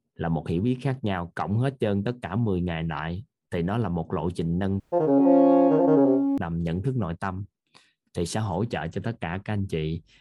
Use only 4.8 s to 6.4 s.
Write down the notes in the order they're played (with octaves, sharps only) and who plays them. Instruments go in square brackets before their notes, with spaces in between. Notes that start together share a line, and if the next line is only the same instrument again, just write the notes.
[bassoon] F3
D#3
[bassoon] C#3 [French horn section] C#4
[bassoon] F#3
F3
D#3
[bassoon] F3 [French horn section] C#4
[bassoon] D#3
C#3
C3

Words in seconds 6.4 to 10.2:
tầm nhận thức nội tâm thì sẽ hỗ trợ cho tất cả các anh chị